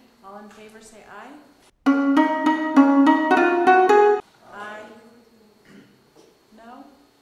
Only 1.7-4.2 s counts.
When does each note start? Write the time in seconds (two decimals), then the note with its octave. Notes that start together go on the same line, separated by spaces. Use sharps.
1.86 C#4
2.17 D#4
2.46 D#4
2.76 C#4
3.06 D#4
3.31 F#4
3.37 F4
3.67 F#4
3.89 G#4